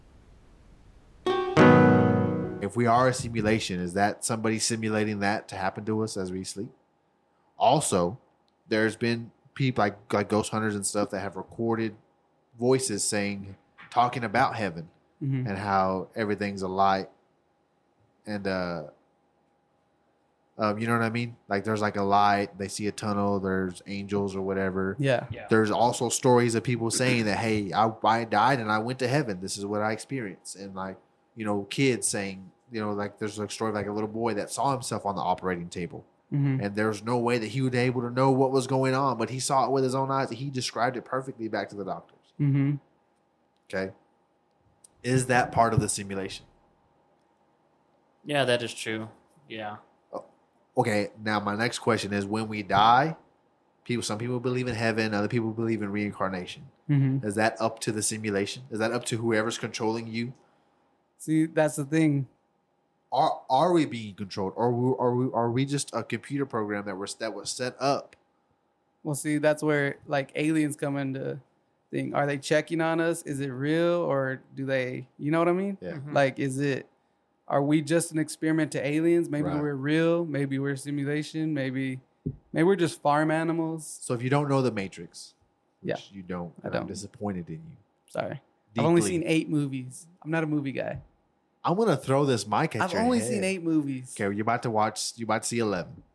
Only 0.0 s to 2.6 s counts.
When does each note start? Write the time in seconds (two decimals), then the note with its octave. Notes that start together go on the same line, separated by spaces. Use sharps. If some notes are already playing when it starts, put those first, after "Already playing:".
1.26 F#4 G4
1.57 G#2 B2 D#3 F#3 B3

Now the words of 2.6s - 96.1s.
If we are a simulation, is that somebody simulating that to happen to us as we sleep? Also, there's been people like like ghost hunters and stuff that have recorded voices saying, talking about heaven Mm-hmm. and how everything's a light and uh um, you know what I mean? Like there's like a light, they see a tunnel, there's angels or whatever. Yeah. Yeah. There's also stories of people saying that, hey, I, I died and I went to heaven. This is what I experienced. And like, you know, kids saying, you know, like there's a story of like a little boy that saw himself on the operating table Mhm. and there's no way that he would be able to know what was going on, but he saw it with his own eyes. He described it perfectly back to the doctors. Mhm. Okay, is that part of the simulation? Yeah, that is true. Yeah. Okay, now my next question is: When we die, people, some people believe in heaven, other people believe in reincarnation. Mhm. Is that up to the simulation? Is that up to whoever's controlling you? See, that's the thing. Are are we being controlled, or we, are we are we just a computer program that was that was set up? Well, see, that's where like aliens come into thing. Are they checking on us? Is it real or do they? You know what I mean? Yeah. Mhm. Like, is it? Are we just an experiment to aliens? Maybe Right. we're real. Maybe we're simulation. Maybe, maybe we're just farm animals. So if you don't know the Matrix, which Yeah. you don't, I don't. I'm disappointed in you. Sorry, I've only seen eight movies. I'm not a movie guy. I'm gonna throw this mic at you. I've your only head. seen eight movies. Okay, you're about to watch. You're about to see eleven.